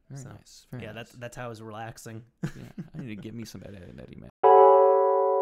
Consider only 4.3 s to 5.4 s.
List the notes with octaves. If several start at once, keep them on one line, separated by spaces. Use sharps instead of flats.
G4 A4 C#5 F#5 G#5 B5